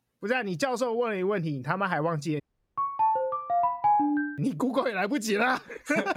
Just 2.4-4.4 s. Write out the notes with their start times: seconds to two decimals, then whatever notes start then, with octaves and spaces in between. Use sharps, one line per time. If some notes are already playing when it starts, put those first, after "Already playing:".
2.78 C#6
2.99 A5
3.15 C5
3.32 D6
3.50 F5
3.63 B5
3.84 G#5
4.00 D4
4.17 G6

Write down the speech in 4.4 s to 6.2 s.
你 Google 也来不及了。